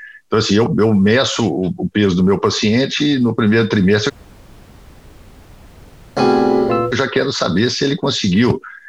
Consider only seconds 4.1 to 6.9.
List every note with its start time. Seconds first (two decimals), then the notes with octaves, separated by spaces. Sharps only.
6.17 C2 A2 G3 B3 C4 F#4 G#4 G#5
6.68 A#2 F4 B4 E6